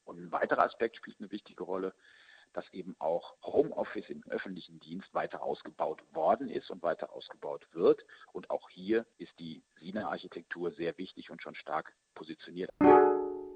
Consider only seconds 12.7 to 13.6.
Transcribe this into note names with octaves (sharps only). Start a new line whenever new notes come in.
D4 F#4 G#4 A4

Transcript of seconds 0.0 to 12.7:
Und ein weiterer Aspekt spielt eine wichtige Rolle dass eben auch Homeoffice im öffentlichen Dienst weiter ausgebaut worden ist und weiter ausgebaut wird. Und auch hier ist die SINA-Architektur sehr wichtig und schon stark positioniert.